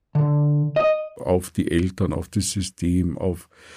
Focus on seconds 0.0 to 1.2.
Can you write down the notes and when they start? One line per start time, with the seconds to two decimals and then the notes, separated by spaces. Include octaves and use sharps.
0.15 D3
0.76 D#5